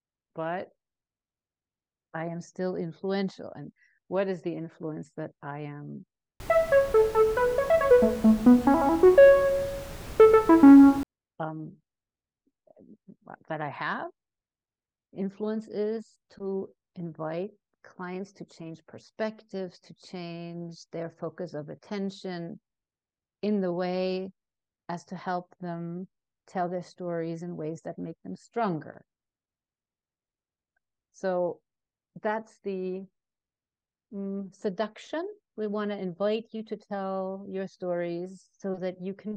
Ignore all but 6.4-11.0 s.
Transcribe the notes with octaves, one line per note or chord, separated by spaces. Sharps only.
E5
C#5
A4
A4
B4
C#5
E5
C#5
B4
A3
A3
B3
C#4
E4
C#4
E4
F#4
C#5
A4
A4
E4
C#4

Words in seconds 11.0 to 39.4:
um, that I have? Influence is to invite clients to change perspectives, to change their focus of attention in the way as to help them tell their stories in ways that make them stronger. So that's the mm, seduction we want to invite you to tell your stories so that you can